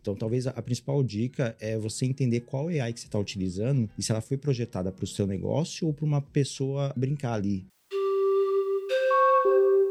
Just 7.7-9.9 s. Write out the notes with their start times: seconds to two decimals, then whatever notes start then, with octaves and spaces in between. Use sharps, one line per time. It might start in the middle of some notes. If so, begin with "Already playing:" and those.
7.91 G4
8.90 C5
9.10 C#6
9.45 G4